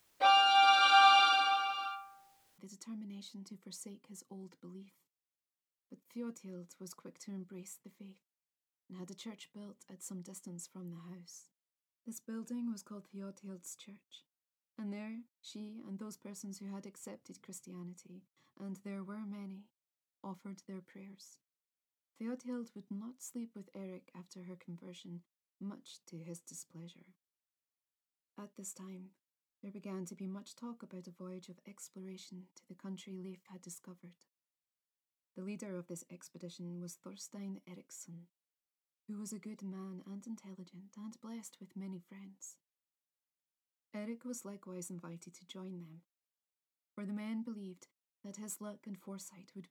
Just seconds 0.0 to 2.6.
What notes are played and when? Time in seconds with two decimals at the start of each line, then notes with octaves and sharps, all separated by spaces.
0.21 G5 D6 F6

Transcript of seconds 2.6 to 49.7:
the determination to forsake his old belief, but Theodhild was quick to embrace the faith and had a church built at some distance from the house. This building was called Theodhild's Church, and there she and those persons who had accepted Christianity, and there were many, offered their prayers. Theodhild would not sleep with Eric after her conversion, much to his displeasure. At this time, there began to be much talk about a voyage of exploration to the country Leif had discovered. The leader of this expedition was Thorstein Eriksson, who was a good man and intelligent and blessed with many friends. Eric was likewise invited to join them, for the men believed that his luck and foresight would